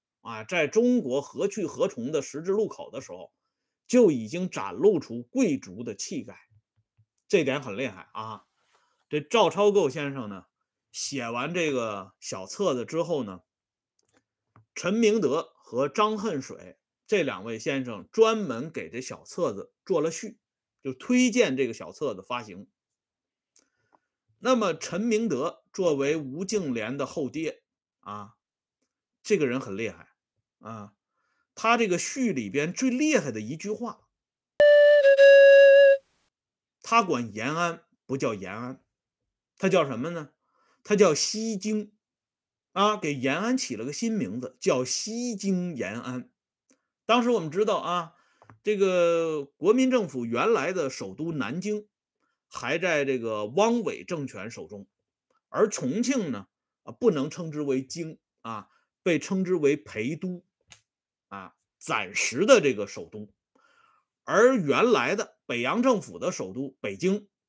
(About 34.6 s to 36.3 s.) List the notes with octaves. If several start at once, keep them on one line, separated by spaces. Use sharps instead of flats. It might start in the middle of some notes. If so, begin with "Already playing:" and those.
Already playing: D5
C#5
C#5